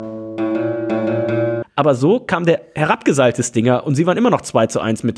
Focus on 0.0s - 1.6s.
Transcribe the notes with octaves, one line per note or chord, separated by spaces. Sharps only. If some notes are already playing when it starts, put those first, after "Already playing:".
Already playing: A2
A2
A#2
A2
A#2
A#2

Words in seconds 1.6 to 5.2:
Aber so kam der herabgeseilte Stinger und sie waren immer noch 2 zu 1 mit